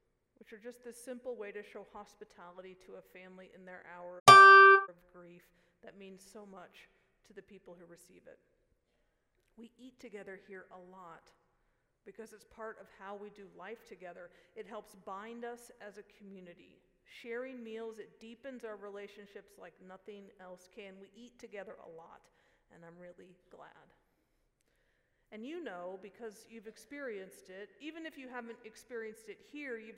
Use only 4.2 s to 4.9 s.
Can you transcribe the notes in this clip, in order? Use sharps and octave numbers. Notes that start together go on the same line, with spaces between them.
G4